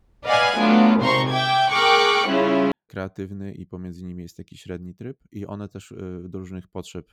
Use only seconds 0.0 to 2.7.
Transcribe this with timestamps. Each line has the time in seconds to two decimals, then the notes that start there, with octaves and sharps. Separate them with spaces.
0.25 B4 D5 D#5 F5 F#5 G#5
0.56 F#3 A3 B3 D4 F4
1.00 G#1 C3 C5 A#5 C6 C#6
1.30 E5 G5 D6 G#6
1.72 G#4 A#4 G5 C#6 D6 F#6
2.29 C#3 G3 C#4 E4 F4